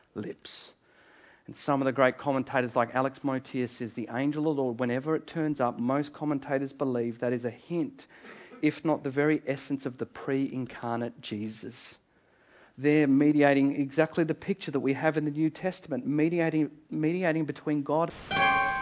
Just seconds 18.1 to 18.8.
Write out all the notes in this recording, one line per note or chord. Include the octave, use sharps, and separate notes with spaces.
G5
C#5
C6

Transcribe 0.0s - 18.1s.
lips. And some of the great commentators, like Alex Motyer, says the angel of the Lord, whenever it turns up, most commentators believe that is a hint, if not the very essence of the pre incarnate Jesus there mediating exactly the picture that we have in the New Testament, mediating, mediating between God